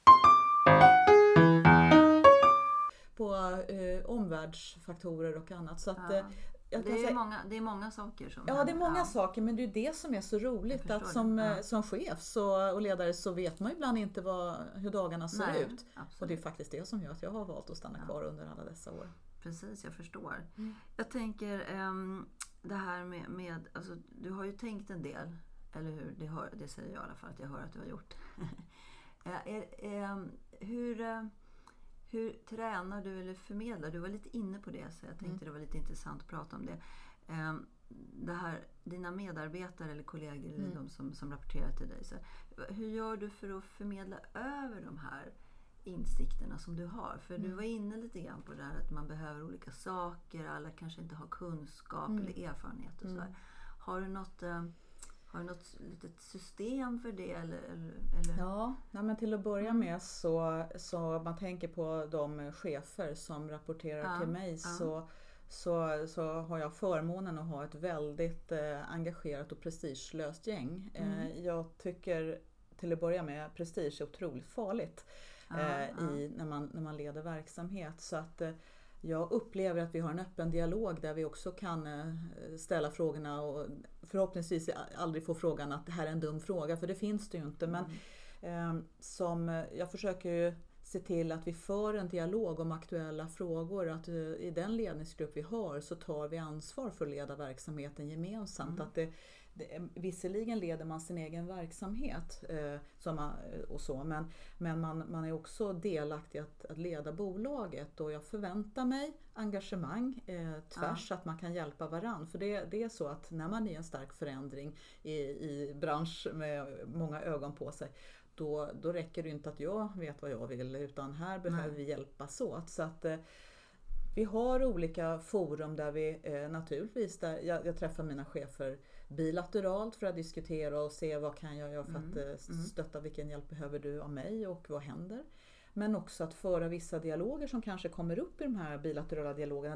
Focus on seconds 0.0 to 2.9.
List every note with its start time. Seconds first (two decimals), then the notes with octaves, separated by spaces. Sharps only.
0.07 C6
0.24 D6
0.66 G#1
0.81 F#5
1.07 G#4
1.36 E3
1.65 E2
1.91 D#4
2.24 C#5
2.43 D6